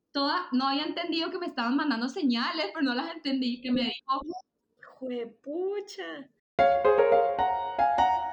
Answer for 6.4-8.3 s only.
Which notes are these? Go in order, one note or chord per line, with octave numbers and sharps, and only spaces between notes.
C#5 F5
G#4 C5
A#4 C#5
C#5 F5
F#5 A#5
F5 G#5
F#5 A#5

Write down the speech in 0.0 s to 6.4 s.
toda, no había entendido que me estaban mandando señales, pero no las entendí, que me dijo, pucha.